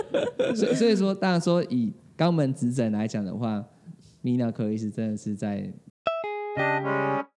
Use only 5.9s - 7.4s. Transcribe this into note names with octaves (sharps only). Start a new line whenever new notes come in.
E5
G#4
C#3 D4 G4 D#5
G3 G#3 C#4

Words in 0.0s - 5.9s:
所以所以说，当然说以肛门指诊来讲的话，泌尿科医师真的是在